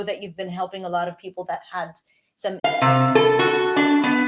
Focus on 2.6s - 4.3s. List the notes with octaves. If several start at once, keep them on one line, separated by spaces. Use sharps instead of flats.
F5
C3
A4
F#4
D4
B3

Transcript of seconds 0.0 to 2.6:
that you've been helping a lot of people that had some